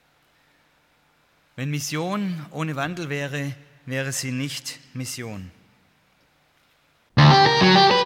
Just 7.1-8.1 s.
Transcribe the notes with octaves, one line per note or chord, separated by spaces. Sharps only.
D2
G4
A#4
F#3
G4
B4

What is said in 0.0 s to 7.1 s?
Wenn Mission ohne Wandel wäre, wäre sie nicht Mission.